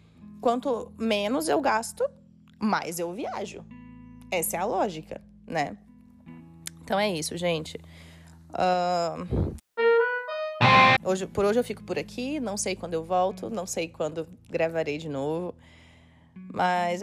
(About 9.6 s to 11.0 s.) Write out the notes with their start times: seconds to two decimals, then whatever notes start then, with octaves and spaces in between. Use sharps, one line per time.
9.78 A#4
9.99 B4
10.29 D#5
10.62 B2 C4 F4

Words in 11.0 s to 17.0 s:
hoje, por hoje eu fico por aqui. Não sei quando eu volto, não sei quando gravarei de novo. Mas